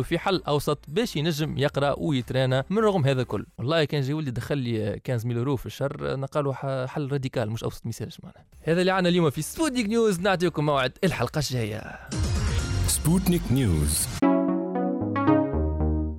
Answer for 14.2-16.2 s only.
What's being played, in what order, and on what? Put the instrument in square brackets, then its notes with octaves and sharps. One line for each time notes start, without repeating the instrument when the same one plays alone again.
[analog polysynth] F#3 C#4 E4
F#3
B3
G#2
C#4
C#3 D#4
D#2
D#2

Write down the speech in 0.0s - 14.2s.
في حل أوسط باش ينجم يقرأ ويترانا من رغم هذا كل والله كان جاي ولدي دخل لي 15 ميل يورو في الشهر نلقى حل راديكال مش أوسط ميساج معناها هذا اللي عنا اليوم في سبوتنيك نيوز نعطيكم موعد الحلقة الجاية. سبوتنيك نيوز.